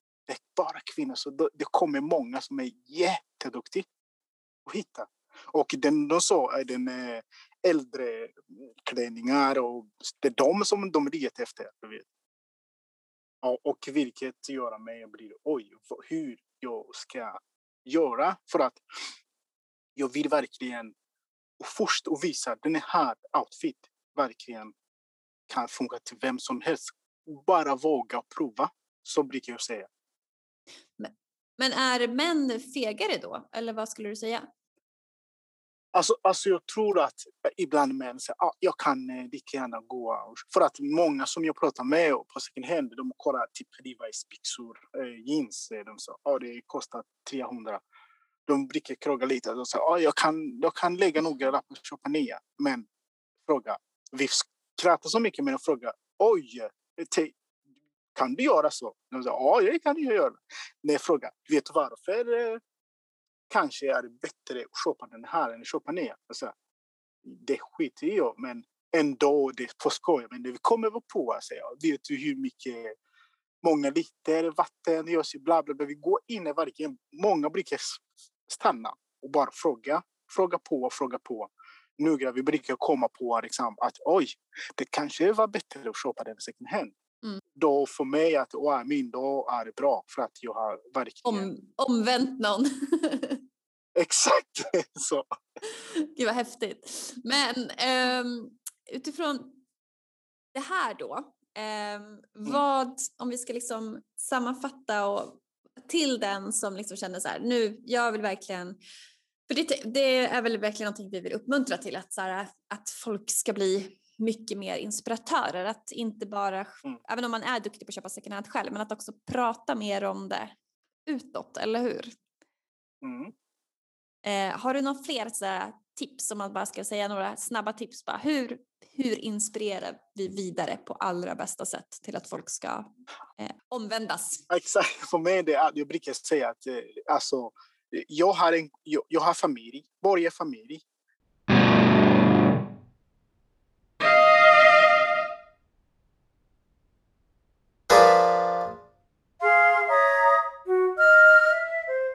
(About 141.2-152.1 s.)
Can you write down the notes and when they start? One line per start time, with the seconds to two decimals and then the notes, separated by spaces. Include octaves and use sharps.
141.50 G2 B2
144.00 D#5 F5
147.90 F3 D4 G#4 A#4 B4 E5
149.41 G#4 F5 C6
149.89 C#5 E5 A#5 D#6
150.65 F#4
150.97 D#5 F6
151.51 E5
151.87 C5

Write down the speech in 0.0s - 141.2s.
Det är bara kvinnor, så det kommer många som är jätteduktiga att hitta. Och den, de så är den eh, äldre klänningar och det är de som de letar efter. vet. Och vilket gör mig blir oj, hur jag ska göra för att jag vill verkligen och först och visa att den här outfit verkligen kan funka till vem som helst. Bara våga prova, så brukar jag säga. Men, men är män fegare då, eller vad skulle du säga? Alltså, alltså jag tror att ibland män säger ah, jag kan eh, lika gärna gå. För att många som jag pratar med på second hand, de kollar typ Levi's byxor, eh, jeans. De sa ah, det kostar 300. De brukar kroga lite. De säger ah, jag, kan, jag kan lägga några lappar och köpa nya. Men fråga, vi skrattar så mycket men de frågar oj, kan du göra så? De sa, ja, det kan jag göra. När jag frågade, vet du varför? Eh, kanske är det bättre att köpa den här än att köpa ner. Alltså, det skiter jag men ändå, det är på skoj. Men det kommer vara på, alltså, jag vet du hur mycket, många liter vatten, görs bla bla bla. Vi går in i varje, många brukar stanna och bara fråga, fråga på fråga på. Några vi brukar komma på liksom, att oj, det kanske var bättre att köpa den second hand. Mm. Då för mig att åh, min dag är bra för att jag har verkligen... Om, omvänt någon. Exakt så. Gud vad häftigt. Men um, utifrån det här då, um, mm. vad, om vi ska liksom sammanfatta och till den som liksom känner så här, nu, jag vill verkligen för det, det, är väl verkligen någonting vi vill uppmuntra till, att, så här, att folk ska bli mycket mer inspiratörer. Att inte bara, mm. även om man är duktig på att köpa second hand själv, men att också prata mer om det utåt, eller hur? Mm. Eh, har du några fler så tips, om man bara ska säga några snabba tips, bara, hur, hur inspirerar vi vidare på allra bästa sätt till att folk ska eh, omvändas? Exakt, för mig är det, jag brukar säga att eh, alltså, jag, har en, jag, jag har familj, borgarfamilj.